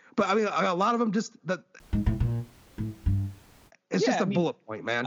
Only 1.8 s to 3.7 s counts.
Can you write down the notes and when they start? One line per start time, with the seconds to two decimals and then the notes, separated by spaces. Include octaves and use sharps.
1.93 G#2
2.06 A2
2.20 A#2
2.78 A2
3.06 G2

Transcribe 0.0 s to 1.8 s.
but I mean a, lot of them just that